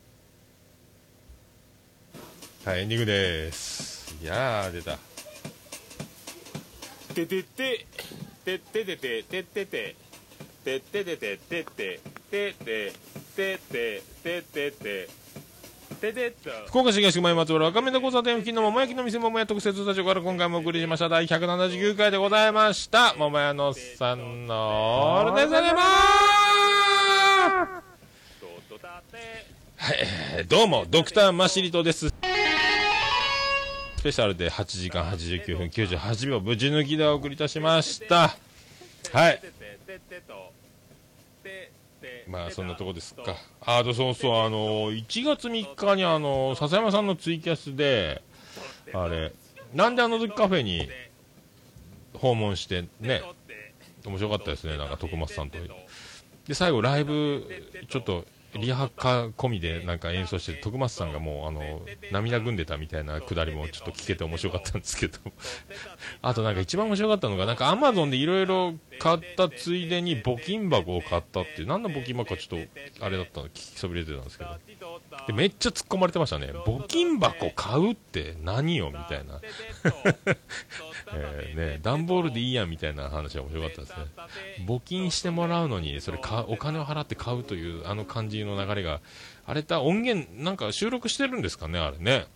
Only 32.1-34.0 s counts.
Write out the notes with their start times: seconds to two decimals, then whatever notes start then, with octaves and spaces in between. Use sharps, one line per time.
32.23 F#4
32.34 G#4
32.45 D#4
32.57 F#4
32.69 G#4
32.80 G#4
32.91 A4
33.02 C#5
33.11 B4
33.20 C#5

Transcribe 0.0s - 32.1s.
はい、エンディングです。いやー、出た。てててててててててててててててててててててててて ててと福岡市東区前松原赤目の交差点付近の桃焼きの店桃屋特設スタジオから今回もお送りしました第179回でございました。桃屋のおっさんのオールデザネマーはい、えーどうも、ドクターマシリトです。